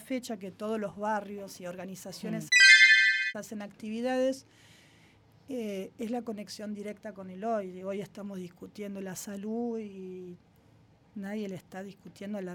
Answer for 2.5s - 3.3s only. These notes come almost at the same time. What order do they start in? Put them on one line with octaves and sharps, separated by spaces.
B6 D#7 G6 C7 A6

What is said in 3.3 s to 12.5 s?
Mm. hacen actividades, eh, es la conexión directa con el hoy. Hoy estamos discutiendo la salud y nadie le está discutiendo la